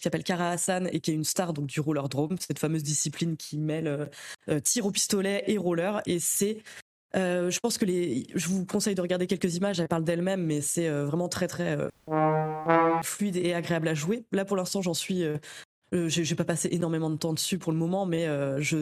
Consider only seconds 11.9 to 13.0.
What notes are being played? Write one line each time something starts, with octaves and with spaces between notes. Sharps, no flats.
D#3
E3